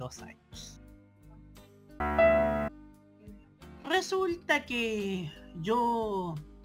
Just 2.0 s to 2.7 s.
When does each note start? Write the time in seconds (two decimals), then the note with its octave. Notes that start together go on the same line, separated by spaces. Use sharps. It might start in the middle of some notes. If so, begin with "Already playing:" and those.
Already playing: D2
2.18 E5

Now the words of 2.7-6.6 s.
Resulta que yo